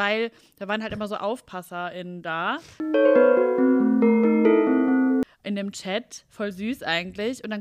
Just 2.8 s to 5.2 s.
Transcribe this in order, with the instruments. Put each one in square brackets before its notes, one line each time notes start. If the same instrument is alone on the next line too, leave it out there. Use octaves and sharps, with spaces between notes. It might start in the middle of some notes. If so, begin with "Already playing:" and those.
Already playing: [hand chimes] D#4
A4 C#5
C5
B3 B4
F#4
C4
A3
A3 A#4
D#4 A#4
E4 A4
C4
C4